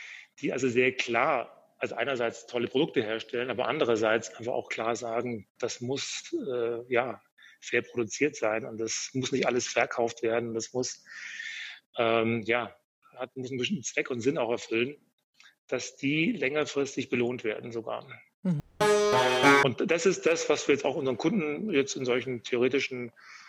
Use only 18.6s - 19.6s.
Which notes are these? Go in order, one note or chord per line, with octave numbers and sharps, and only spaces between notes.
G#3
B2
C#3